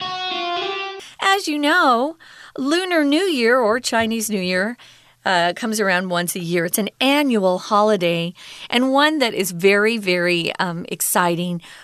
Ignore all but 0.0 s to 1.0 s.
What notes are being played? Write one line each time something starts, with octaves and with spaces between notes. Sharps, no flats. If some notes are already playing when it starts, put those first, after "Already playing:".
F#4
F4
F#4
G4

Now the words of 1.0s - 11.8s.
as you know, Lunar New Year or Chinese New Year uh, comes around once a year. It's an annual holiday and one that is very, very um, exciting,